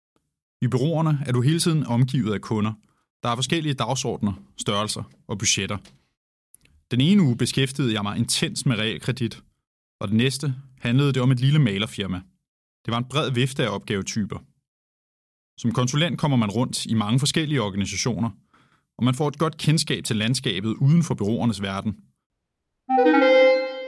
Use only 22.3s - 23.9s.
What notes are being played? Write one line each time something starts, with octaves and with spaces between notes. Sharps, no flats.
C4
B4
D#4
C#4
C5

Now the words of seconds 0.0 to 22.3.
I byråerne er du hele tiden omgivet af kunder, der er forskellige dagsordner, størrelser og budgetter. Den ene uge beskæftigede jeg mig intens med realkredit, og den næste handlede det om et lille malerfirma. Det var en bred vifte af opgavetyper. Som konsulent kommer man rundt i mange forskellige organisationer, og man får et godt kendskab til landskabet uden for byråernes verden.